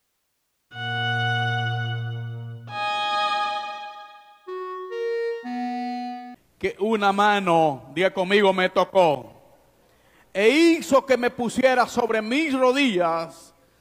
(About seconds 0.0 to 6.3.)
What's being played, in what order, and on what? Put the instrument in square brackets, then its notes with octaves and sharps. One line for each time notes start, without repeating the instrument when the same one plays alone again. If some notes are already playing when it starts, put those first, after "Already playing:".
[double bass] A#2 [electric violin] F#5
[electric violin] D#5 G#5
[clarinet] F#4
A#4
B3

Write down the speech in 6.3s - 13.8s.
que una mano, diga conmigo, me tocó e hizo que me pusiera sobre mis rodillas